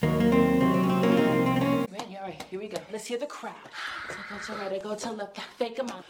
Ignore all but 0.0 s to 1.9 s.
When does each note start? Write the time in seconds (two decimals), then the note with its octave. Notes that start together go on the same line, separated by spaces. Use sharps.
0.03 D#2 D#3 F#3 A#3
0.20 A#3
0.32 C4
0.60 C#2 C3 F#3 C4
0.74 C4
0.83 C#4
0.89 C4
1.03 A#3 C#4
1.12 F4
1.17 C2 C3 F3 C4 D#4
1.32 C4
1.46 C4
1.56 C4
1.61 A#3 C#4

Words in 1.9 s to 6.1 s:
ready. All right, here we go. Let's hear the crowd. So go to right, I go to left, fake a mom.